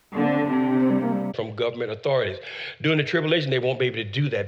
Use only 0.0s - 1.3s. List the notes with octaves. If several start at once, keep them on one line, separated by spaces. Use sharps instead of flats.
D3 A#3
C4
D4
C3
C4
G3
A#3
G3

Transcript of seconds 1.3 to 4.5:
from government authorities. During the tribulation, they won't be able to do that